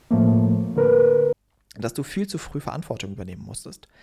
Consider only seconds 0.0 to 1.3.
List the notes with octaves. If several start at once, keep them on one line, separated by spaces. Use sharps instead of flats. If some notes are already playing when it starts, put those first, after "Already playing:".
A2 F3 A3 A#3
D3 A#4 B4